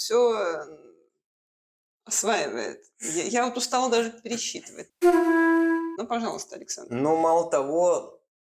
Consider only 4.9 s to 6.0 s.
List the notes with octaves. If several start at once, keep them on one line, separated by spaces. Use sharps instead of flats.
F4
E4
E4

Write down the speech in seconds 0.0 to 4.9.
все э, осваивает. Я, я вот устала даже пересчитывать.